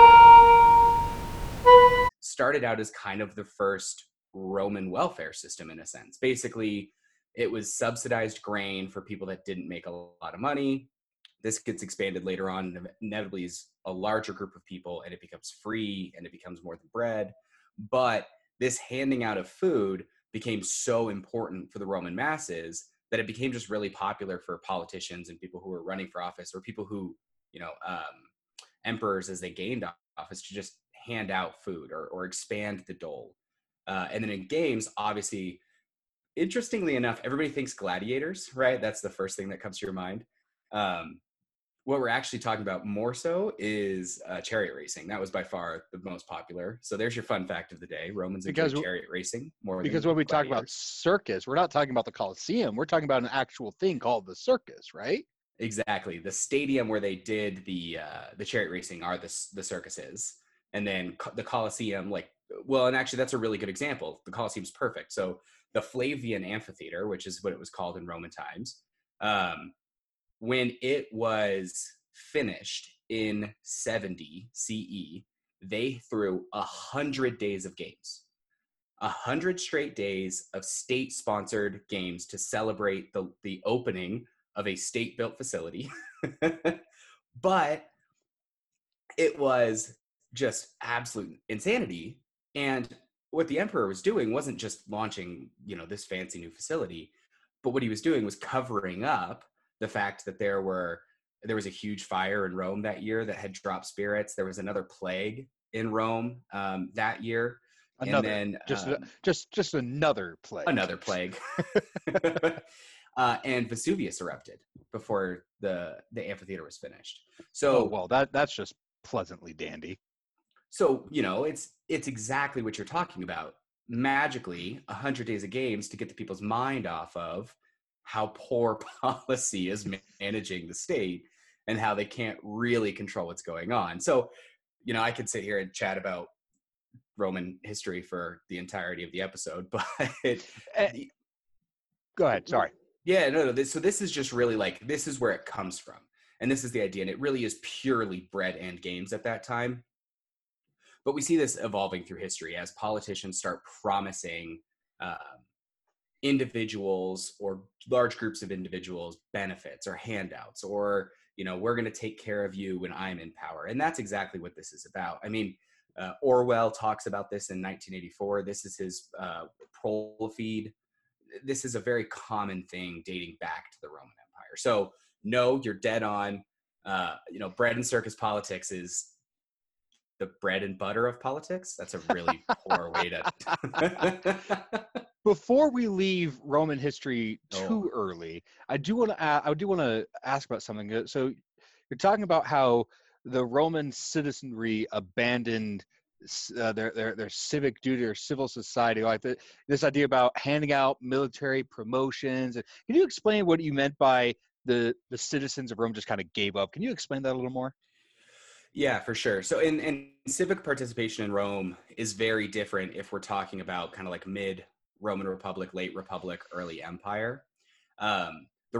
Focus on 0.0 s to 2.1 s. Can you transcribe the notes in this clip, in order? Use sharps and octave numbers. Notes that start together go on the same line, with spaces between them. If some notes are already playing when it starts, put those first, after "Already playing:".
Already playing: A#4
B4